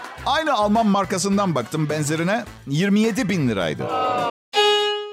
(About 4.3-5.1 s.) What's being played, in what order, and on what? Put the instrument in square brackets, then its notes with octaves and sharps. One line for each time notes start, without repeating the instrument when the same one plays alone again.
[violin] G#4